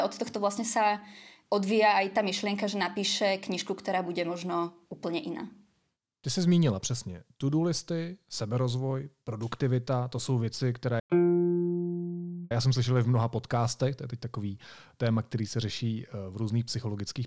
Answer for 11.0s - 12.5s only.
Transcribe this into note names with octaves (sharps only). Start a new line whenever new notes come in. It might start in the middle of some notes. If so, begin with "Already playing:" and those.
F3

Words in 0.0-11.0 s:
od tohto vlastne sa odvíja aj ta myšlienka, že napíše knižku, která bude možno úplně jiná. Ty jsi zmínila přesně to-do listy, seberozvoj, produktivita, to jsou věci, které